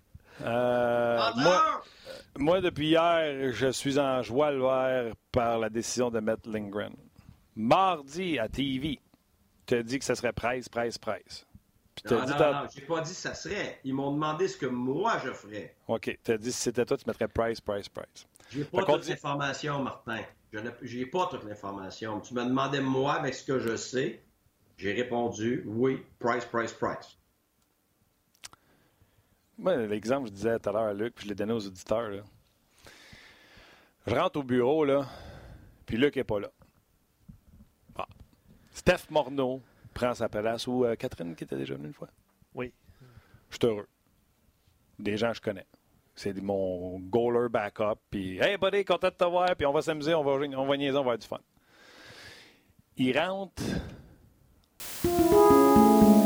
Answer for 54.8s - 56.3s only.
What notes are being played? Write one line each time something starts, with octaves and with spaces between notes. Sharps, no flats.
F4
E4
G#4
C#4
A3
G#3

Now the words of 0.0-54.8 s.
Euh, moi, moi, depuis hier, je suis en joie le vert par la décision de mettre Lindgren. Mardi, à TV, tu as dit que ça serait presse, presse, presse. non, non, non, j'ai pas dit que ça serait. Ils m'ont demandé ce que moi je ferais. OK. Tu as dit si c'était toi, tu mettrais price, price, price. J'ai pas toute l'information, Martin. Je n'ai pas toute l'information. Tu me demandais, moi, avec ce que je sais, j'ai répondu oui, price, price, price. Moi, l'exemple que je disais tout à l'heure à Luc, puis je l'ai donné aux auditeurs. Là. Je rentre au bureau, là, puis Luc n'est pas là. Ah. Steph Morneau prend sa place, ou euh, Catherine qui était déjà venue une fois? Oui. Je suis heureux. Des gens que je connais. C'est mon goaler backup. Puis, hey buddy, content de te voir. Puis on va s'amuser, on va, on va niaiser, on va avoir du fun. Il rentre.